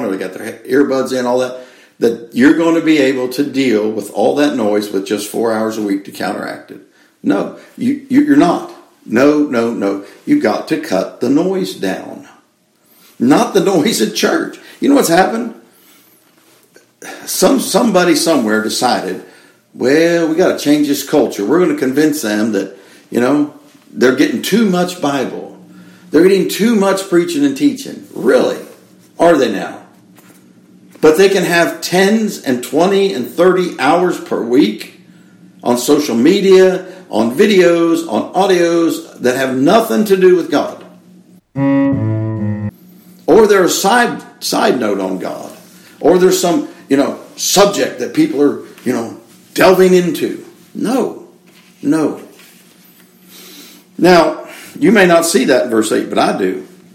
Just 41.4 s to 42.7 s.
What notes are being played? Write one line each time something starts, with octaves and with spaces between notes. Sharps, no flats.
C#3
A2
G#2